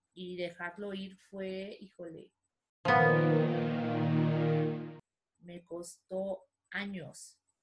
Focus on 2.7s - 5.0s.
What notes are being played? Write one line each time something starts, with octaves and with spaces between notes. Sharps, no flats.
A#2 D#3 F3 B3